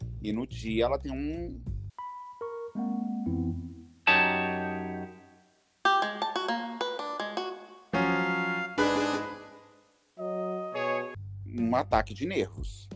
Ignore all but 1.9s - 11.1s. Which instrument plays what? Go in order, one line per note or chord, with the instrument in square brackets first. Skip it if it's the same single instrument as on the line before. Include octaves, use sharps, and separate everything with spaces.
[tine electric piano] B5
A#4 C#6
G#3 A#3 C4 F#5
F2 E3 B3 C4 E4
[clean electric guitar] F#2 D#4 G4 C#5 A5
[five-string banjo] G4
G#3
A5
F#4
A#3
B4
D4
G#3
F#4
[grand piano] F3 F#3 C#4 [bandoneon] F5
[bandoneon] G#2 G#3 [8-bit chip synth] D4 G#4 [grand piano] B4 B5 F#6
[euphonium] F#3 [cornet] D#5
[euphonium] B2 [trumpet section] G#4 C#5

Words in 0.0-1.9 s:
e no dia ela tem um,